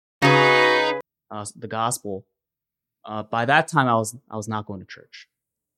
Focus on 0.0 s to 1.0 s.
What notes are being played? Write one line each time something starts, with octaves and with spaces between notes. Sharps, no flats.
C#3 D#4 F#4 G#4 B4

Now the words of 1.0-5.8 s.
uh, the gospel, uh, by that time I was I was not going to church.